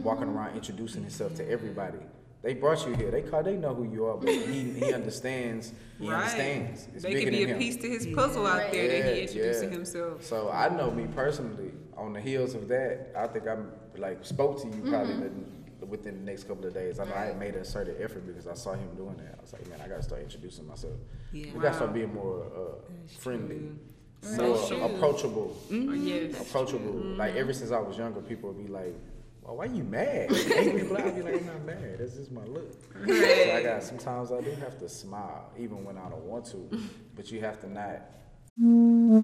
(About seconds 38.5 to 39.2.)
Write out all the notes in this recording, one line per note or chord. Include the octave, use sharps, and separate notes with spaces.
A#3
A3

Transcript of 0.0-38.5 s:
walking around introducing himself to everybody. They brought you here. They call. They know who you are, but he he understands. He right. understands. It's they bigger could be than a him. piece to his puzzle out Right. there that he Yeah, introducing yeah. himself. So I know me personally. On the heels of that, I think I'm like spoke to you probably Mm-hmm. the, within the next couple of days. I know I had made a certain effort because I saw him doing that. I was like, man, I gotta start introducing myself. Yeah. We gotta start being more uh, friendly, true. more That's true. approachable. Oh, yes. Approachable. Mm-hmm. Like ever since I was younger, people would be like. Well, why you mad? Angry black, be like, I'm not mad. That's just my look. So I got sometimes I do have to smile, even when I don't want to. But you have to not